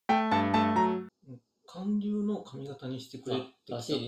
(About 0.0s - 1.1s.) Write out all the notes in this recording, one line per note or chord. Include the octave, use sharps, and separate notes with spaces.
A3 G5
G2 A5
A3 A5
F#3 A#5